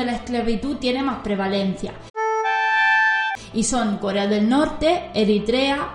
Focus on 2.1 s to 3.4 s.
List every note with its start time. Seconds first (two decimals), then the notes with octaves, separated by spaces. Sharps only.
2.16 A4
2.44 G5 A5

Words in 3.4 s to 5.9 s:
y son Corea del Norte, Eritrea,